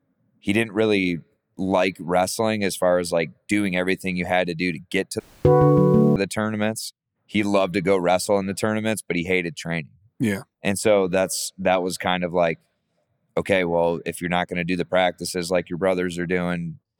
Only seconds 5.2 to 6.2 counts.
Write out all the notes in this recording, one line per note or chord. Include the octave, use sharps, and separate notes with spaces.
D3 F#4 B4
D3
F#3
A3